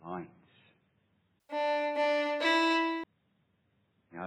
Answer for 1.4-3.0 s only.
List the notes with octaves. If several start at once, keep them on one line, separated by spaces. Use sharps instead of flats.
D4
D4
E4